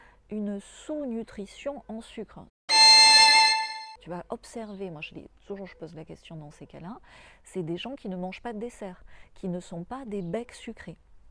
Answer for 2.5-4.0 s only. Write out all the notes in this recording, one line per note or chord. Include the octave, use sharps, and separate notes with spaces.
A5 C7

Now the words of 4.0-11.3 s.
Tu vas observer, moi je toujours, je pose la question dans ces cas-là, c'est des gens qui ne mangent pas de dessert, qui ne sont pas des becs sucrés.